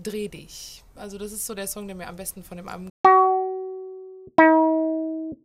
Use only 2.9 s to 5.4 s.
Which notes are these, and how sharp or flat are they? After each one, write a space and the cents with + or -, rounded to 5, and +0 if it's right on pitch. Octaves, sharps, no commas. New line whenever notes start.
F#4 +30
D#4 +45